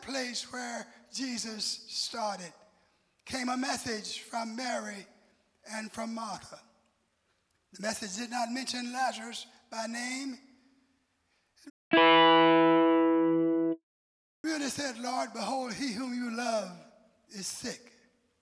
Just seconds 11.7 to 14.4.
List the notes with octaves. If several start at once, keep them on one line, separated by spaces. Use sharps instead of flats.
E4 B4